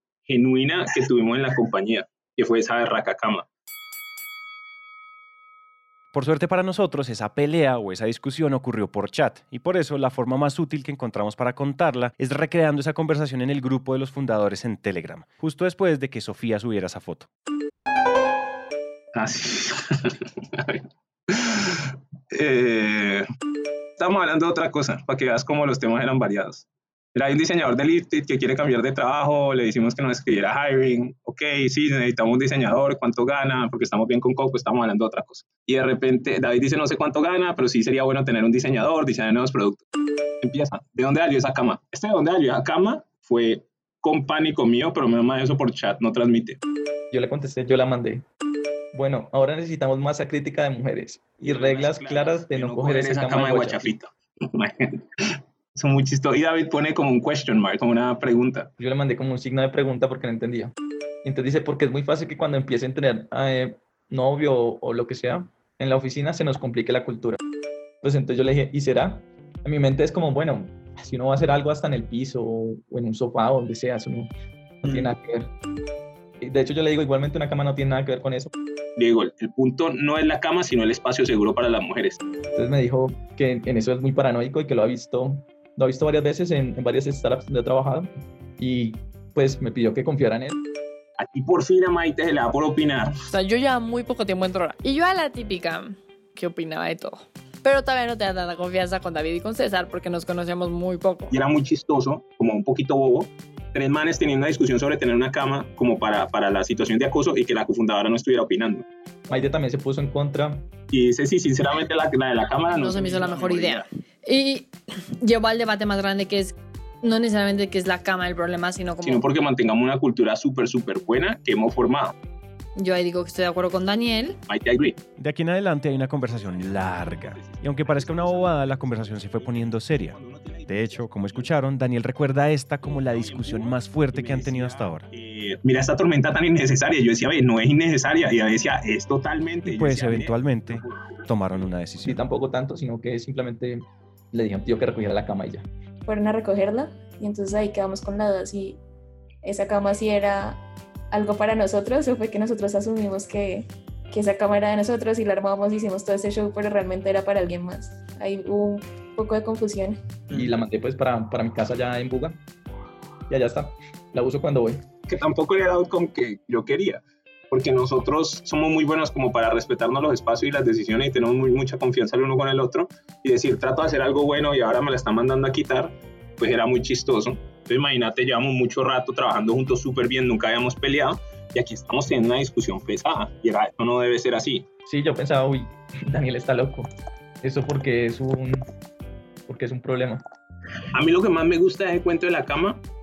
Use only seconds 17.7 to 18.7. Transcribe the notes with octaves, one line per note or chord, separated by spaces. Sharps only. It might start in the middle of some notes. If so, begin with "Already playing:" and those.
G#5
G5
B4
C5
G#5